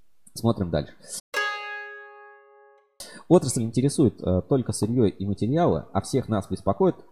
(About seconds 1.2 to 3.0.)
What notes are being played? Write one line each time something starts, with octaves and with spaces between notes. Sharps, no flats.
G#4 C#5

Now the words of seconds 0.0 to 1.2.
Смотрим дальше.